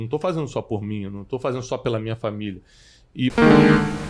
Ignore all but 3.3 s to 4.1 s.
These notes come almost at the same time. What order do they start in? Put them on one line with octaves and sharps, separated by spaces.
A#3 D#3 G#3 D3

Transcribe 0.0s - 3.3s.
estou fazendo só por mim, eu não estou fazendo só pela minha família. E,